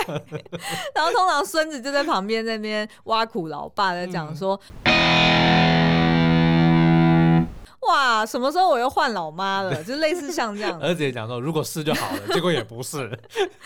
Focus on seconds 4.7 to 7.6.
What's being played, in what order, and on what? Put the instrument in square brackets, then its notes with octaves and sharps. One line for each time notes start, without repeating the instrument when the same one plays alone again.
[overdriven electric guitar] E2 D#5